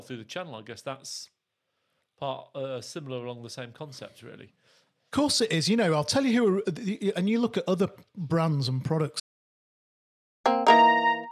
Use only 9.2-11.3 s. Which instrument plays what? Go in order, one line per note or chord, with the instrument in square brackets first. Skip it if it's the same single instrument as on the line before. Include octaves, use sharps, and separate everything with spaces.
[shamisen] A#3 C4
[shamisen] E3 A#3 D#4 [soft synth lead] A#5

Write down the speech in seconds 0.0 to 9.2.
through the channel. I guess that's part uh, similar along the same concept, really. Of course it is. You know, I'll tell you who, are, and you look at other brands and products